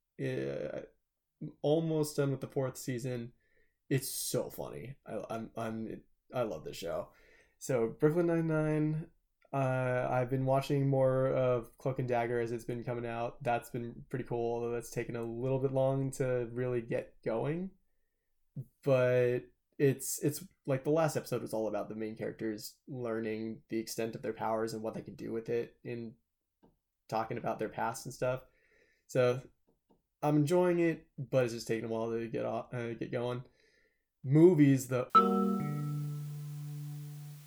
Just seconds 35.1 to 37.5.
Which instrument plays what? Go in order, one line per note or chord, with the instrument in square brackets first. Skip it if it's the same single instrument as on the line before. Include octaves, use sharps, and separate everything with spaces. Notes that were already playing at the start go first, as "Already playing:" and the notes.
[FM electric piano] G3 A#3 F#4 [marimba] E6
[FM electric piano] D3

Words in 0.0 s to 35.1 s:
uh, almost done with the fourth season. It's so funny. I, I'm I'm I love this show. So Brooklyn Nine Nine. Uh, I've been watching more of Cloak and Dagger as it's been coming out. That's been pretty cool, although that's taken a little bit long to really get going. But it's it's like the last episode was all about the main characters learning the extent of their powers and what they can do with it in talking about their past and stuff. So I'm enjoying it, but it's just taking a while to get off, uh, get going. Movies, though.